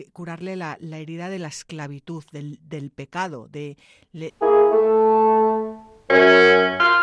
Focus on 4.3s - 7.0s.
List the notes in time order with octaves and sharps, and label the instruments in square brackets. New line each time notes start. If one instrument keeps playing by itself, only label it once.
[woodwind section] A#3 E4 G#4
A3
[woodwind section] F#2 [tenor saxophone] C#4
[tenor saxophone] F4